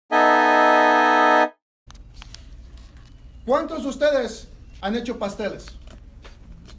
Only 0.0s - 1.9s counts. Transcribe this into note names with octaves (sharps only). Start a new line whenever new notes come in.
B3 D#4 A4 D#5 E5 G#5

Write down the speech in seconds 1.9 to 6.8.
¿Cuántos de ustedes han hecho pasteles?